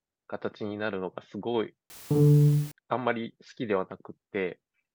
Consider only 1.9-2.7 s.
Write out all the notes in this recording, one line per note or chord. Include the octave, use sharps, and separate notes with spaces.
D3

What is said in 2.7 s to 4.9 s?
あんまり好きではなくって、